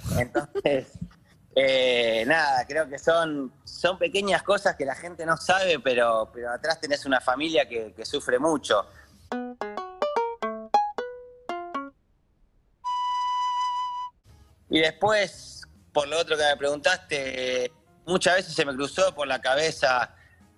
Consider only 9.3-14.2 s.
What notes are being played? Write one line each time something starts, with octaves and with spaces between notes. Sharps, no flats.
B3
G#3
F#4
D5
A#4
A3
G#5
B4
F4
C#4
B5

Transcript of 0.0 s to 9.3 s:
Entonces, eh, nada, creo que son, son pequeñas cosas que la gente no sabe, pero, pero atrás tenés una familia que, que sufre mucho.